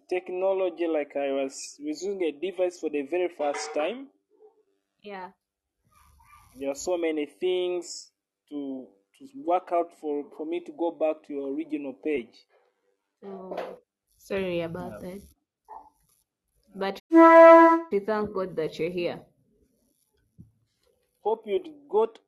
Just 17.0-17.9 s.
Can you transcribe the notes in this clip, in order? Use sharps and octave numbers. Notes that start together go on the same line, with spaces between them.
E4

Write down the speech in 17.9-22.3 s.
we thank god that you're here Hope you got